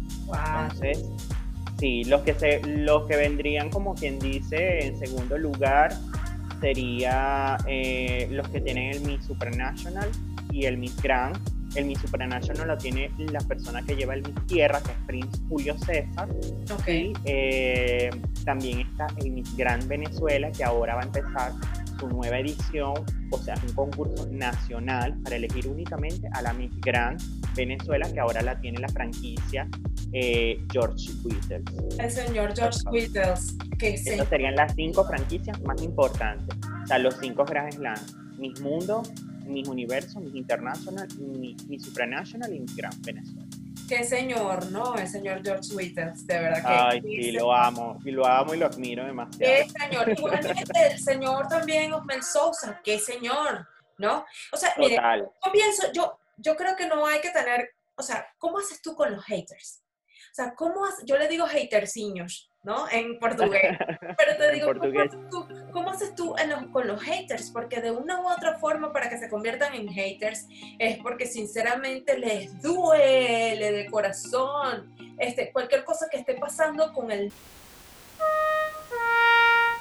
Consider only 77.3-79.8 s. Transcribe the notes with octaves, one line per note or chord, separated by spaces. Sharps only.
D#5
A#4